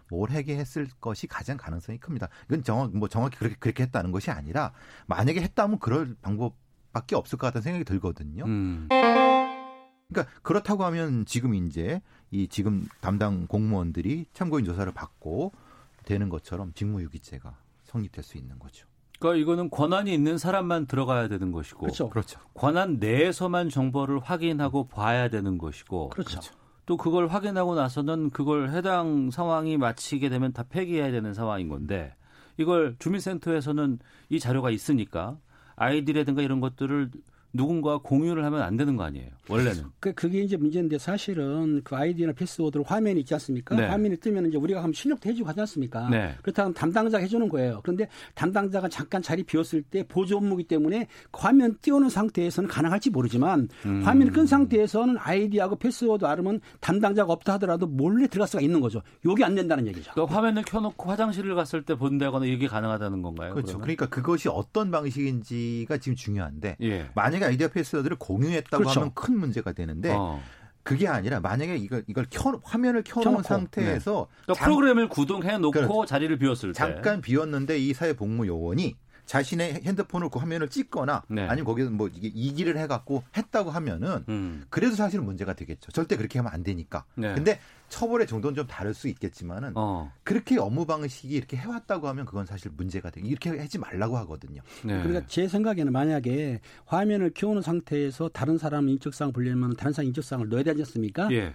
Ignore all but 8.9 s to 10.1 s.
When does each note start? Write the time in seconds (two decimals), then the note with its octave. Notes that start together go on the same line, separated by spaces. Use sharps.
8.91 C4
9.02 A#3
9.15 C4